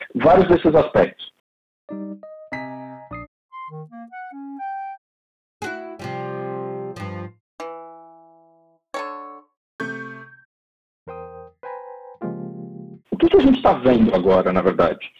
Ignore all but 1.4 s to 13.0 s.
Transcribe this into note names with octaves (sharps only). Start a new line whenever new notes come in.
G3 D#4 D5
D#5
C3 D#5 G#5 A#5 B6
A#1 D4 D#6 C7
C6
D#3
A#3
F#5
C#4
G5
E4 F#4 G#4
C3 F3 G3
G2 F3
E3
D3 A4 C#5
C3 A3 C#6 G6
E2 A#4 C5 G5 D#6
B4 C5 G5 G#5 A#5 B5
C#3 F3 G#3 A#3 F4 G4